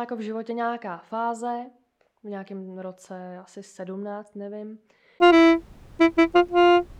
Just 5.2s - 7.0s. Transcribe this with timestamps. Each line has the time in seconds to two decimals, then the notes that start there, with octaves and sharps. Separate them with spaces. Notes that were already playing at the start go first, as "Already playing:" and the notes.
5.22 F4
5.32 E4
6.00 E4
6.18 E4
6.35 F4
6.51 F4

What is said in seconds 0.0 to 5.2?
jako v životě nějaká fáze, v nějakém roce asi 17, nevím,